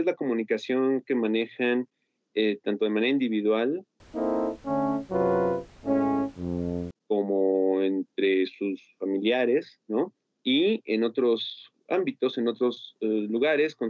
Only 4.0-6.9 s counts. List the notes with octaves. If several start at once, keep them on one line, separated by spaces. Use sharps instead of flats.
A#3 C4 D#4 E4 A4
D3 A3 C#4
F#2 C3 F#3 F4 B4
A2 G#3 A3 C#4
F2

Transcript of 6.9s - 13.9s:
como entre sus familiares, ¿no? Y en otros ámbitos, en otros eh, lugares, con